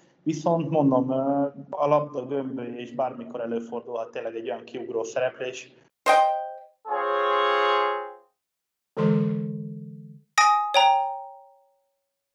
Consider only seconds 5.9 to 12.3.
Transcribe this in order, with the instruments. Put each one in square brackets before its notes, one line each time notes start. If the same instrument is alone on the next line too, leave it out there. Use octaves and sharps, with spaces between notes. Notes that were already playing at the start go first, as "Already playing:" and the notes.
[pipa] C5 D#5 G5
[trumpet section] C4 F4 G#4 C#5
[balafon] D3 E3 G#3 A4 C6
[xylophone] G#5 D#6 A#6 D7
C#5 G5 A#5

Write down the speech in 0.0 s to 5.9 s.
Viszont mondom, a labda gömböly és bármikor előfordulhat tényleg egy olyan kiugró szereplés,